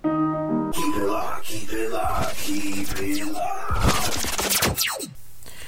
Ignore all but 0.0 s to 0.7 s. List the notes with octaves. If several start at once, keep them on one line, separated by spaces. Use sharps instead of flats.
D#3 D#4
D#4
G3 A#3